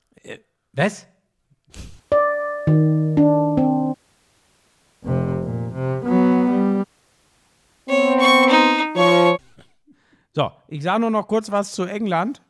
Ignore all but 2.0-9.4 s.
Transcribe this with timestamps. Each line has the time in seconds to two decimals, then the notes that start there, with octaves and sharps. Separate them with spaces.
2.12 D5
2.67 D#3
3.17 D4
3.57 C4
5.04 F1 C3
5.43 A#2
5.74 C3
6.05 F#3 B3
6.50 G3
7.89 B3 C4 C#5
8.20 C#6
8.49 D#4
8.96 F3 C#5 C#6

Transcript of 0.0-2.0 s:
Was?